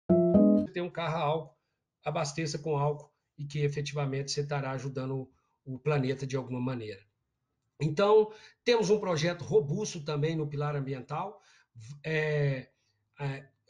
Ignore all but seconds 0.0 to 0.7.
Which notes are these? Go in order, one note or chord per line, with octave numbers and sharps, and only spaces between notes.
F3 E5
G#3 B3 D4 D#5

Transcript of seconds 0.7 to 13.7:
tem um carro a álcool, abasteça com álcool e que efetivamente você estará ajudando o, planeta de alguma maneira. Então, temos um projeto robusto também no pilar ambiental. É, é,